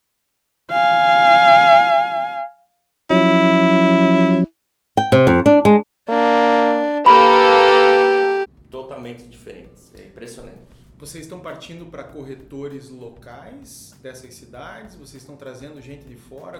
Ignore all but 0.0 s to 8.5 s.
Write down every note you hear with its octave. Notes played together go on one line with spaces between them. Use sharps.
F5 G#5
F3 F#3 C#4 E4
G5
C3
F2
D4
G#3
A#3 D4
A#3 G4 A4 B4 B5